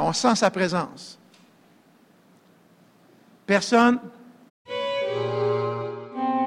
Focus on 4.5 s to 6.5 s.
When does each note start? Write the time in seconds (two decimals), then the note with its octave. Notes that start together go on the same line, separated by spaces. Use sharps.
4.68 B4 C#5
5.06 A#2 G4 G#4
6.14 B3 C4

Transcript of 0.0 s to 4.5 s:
On sent sa présence. Personne?